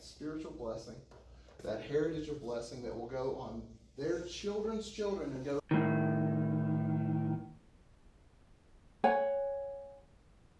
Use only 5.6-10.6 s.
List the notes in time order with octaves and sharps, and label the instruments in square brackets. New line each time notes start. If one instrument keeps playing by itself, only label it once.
[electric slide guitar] A2 D#3
[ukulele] C#5 F#5 G#5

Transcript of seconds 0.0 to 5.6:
spiritual blessing, that heritage of blessing that will go on their children's children and go